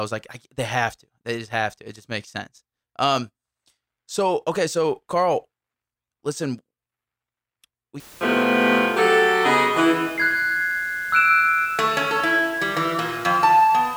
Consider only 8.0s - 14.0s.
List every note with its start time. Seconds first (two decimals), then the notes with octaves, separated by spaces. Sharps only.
8.22 A2 C3 F3 G#3 A3 B3
8.97 F#3 F#4 G4 A4
9.45 C#3 B3 G#4 D#5
9.76 E3
10.18 F#6 G#6 C7
11.12 E6 F#6 D7 E7
11.79 A3
11.97 C#4
12.11 A4
12.23 E4
12.61 G3
12.77 E3
12.99 A#2
13.25 F2
13.43 A5
13.74 B3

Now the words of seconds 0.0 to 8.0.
I was like, I, they have to. They just have to. It just makes sense. Um, so okay, so Carl, listen, we